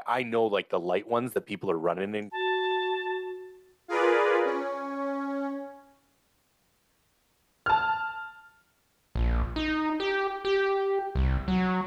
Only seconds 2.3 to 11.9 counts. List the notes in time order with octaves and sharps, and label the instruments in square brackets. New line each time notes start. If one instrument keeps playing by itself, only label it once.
[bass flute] F#4 [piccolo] A5
[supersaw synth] F4 G#4 A#4 B4 D5
C#4
[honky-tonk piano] A5 F6
[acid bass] A#1
D#4
G4
G4
C2
F#3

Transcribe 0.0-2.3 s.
I know like the light ones that people are running and